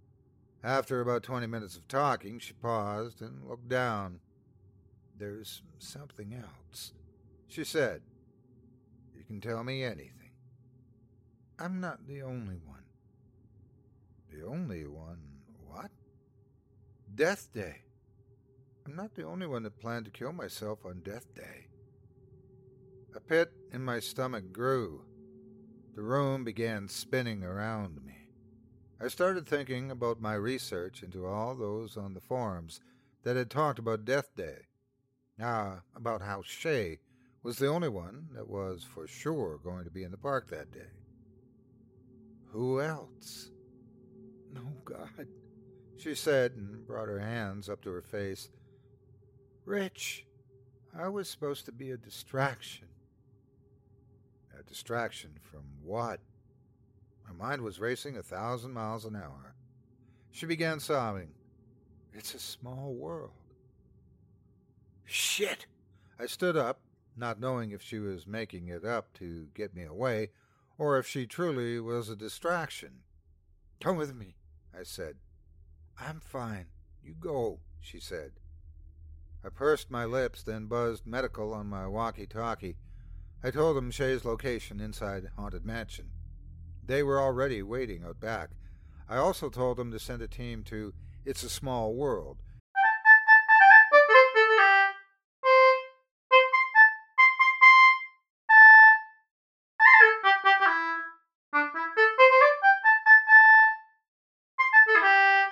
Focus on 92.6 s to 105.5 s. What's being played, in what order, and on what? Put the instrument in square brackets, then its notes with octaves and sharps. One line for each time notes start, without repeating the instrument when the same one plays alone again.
[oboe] G5
A5
A5
A5
A5
G5
A5
D5
A4
C5
A4
A4
G4
C5
C5
C6
A5
C6
C6
C6
A5
A5
C6
A5
A4
G4
G4
G4
E4
D4
E4
A4
C5
C5
D5
G5
A5
A5
A5
C6
A5
A4
E4
G4